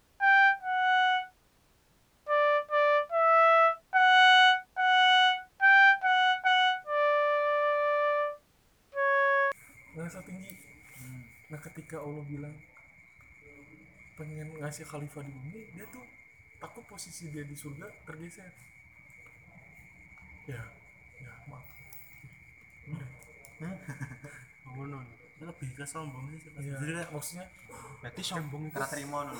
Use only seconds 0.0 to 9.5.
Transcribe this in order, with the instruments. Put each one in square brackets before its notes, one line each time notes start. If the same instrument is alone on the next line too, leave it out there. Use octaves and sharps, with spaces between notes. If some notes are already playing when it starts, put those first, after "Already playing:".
[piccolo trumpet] G5
F#5
D5
D5
E5
F#5
F#5
G5
F#5
F#5
D5
C#5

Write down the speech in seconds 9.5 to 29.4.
ngerasa tinggi. Nah ketika Allah bilang pengen ngasih khalifah di bumi dia tuh takut posisi dia di surga tergeser. Ya ya maaf. Ngono lebih ke sombong sih. Iya, Jadi kayak maksudnya berarti sombong itu terima